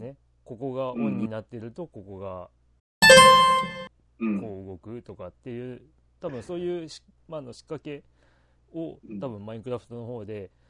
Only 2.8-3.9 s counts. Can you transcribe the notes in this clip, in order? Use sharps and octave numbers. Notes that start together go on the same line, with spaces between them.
A5
C5
C6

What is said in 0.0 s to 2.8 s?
うんうん、ここがオンになってると、ここが